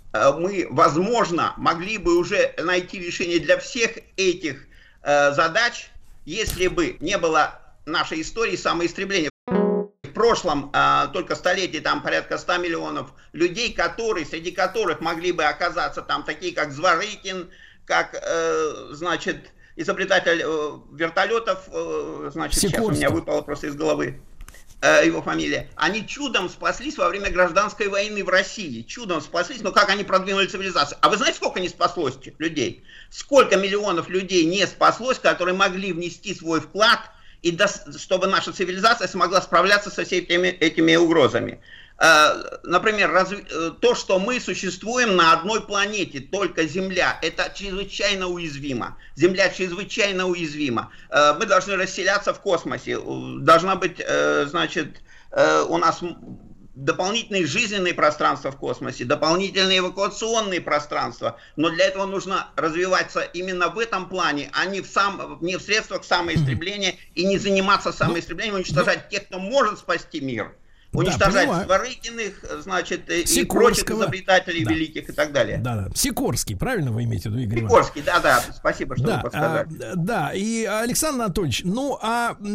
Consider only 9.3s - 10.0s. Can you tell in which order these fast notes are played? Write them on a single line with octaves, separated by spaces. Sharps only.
B3 F#3 G#3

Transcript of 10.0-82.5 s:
В прошлом э, только столетии там порядка 100 миллионов людей, которые, среди которых могли бы оказаться там такие, как Зворыкин, как, э, значит, изобретатель э, вертолетов, э, значит, сейчас у меня выпало просто из головы его фамилия, они чудом спаслись во время гражданской войны в России. Чудом спаслись, но как они продвинули цивилизацию? А вы знаете, сколько не спаслось людей? Сколько миллионов людей не спаслось, которые могли внести свой вклад, и дос- чтобы наша цивилизация смогла справляться со всеми этими угрозами? Э, Например, разви- э, то, что мы существуем на одной планете, только Земля, это чрезвычайно уязвимо. Земля чрезвычайно уязвима. Э, Мы должны расселяться в космосе. Должна быть, значит, у нас дополнительные жизненные пространства в космосе, дополнительные эвакуационные пространства. Но для этого нужно развиваться именно в этом плане, а не в, сам, не в средствах самоистребления и не заниматься самоистреблением, уничтожать тех, кто может спасти мир. Уничтожать понимаю. Сварыгиных, значит, и- прочих изобретателей Да. великих и так далее. Да, да. Сикорский, правильно вы имеете в виду, Игорь Иванович? Сикорский, да-да, спасибо, что Да, вы подсказали. а, да, и Александр Анатольевич, ну а